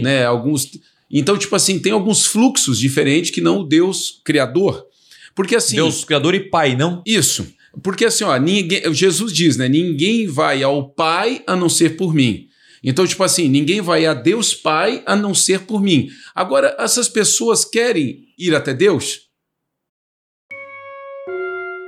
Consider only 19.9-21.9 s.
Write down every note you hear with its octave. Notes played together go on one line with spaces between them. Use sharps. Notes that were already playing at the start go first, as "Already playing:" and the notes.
C#5 C#7
F#4 F5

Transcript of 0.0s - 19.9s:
né? Alguns. Então, tipo assim, tem alguns fluxos diferentes que não o Deus criador. Porque assim. Deus criador e pai, não? Isso. Porque assim, ó, ninguém, Jesus diz, né? Ninguém vai ao Pai a não ser por mim. Então, tipo assim, ninguém vai a Deus Pai a não ser por mim. Agora, essas pessoas querem ir até Deus?